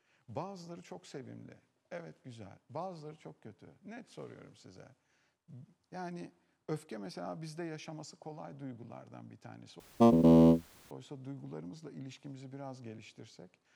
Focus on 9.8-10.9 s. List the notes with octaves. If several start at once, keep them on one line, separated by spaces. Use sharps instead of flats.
A#2
E2
E2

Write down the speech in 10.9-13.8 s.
Oysa duygularımızla ilişkimizi biraz geliştirsek